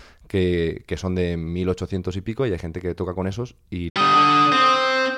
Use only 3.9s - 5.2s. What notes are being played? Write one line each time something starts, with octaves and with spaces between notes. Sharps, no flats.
D3 G3 D#6
D3
C4